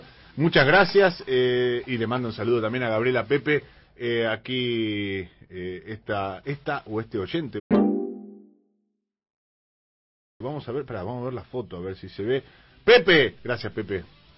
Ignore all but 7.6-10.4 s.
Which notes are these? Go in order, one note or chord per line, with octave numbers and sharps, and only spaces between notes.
G#3 A#3 B3 D4 F4 G4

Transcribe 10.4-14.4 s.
Vamos a ver, vamos a ver la foto, a ver si se ve. Pepe, gracias Pepe.